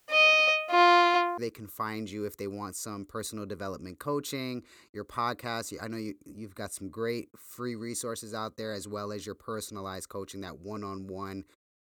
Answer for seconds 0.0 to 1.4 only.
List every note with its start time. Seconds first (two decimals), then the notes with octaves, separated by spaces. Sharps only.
0.11 D#5
0.71 F4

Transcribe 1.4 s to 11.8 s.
they can find you if they want some personal development coaching, your podcast? I know you, you've got some great free resources out there as well as your personalized coaching, that one on one.